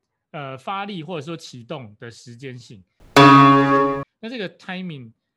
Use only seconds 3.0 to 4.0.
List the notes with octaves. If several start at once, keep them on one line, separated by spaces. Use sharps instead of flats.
C#3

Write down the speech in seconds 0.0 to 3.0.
呃发力或者说启动的时间性。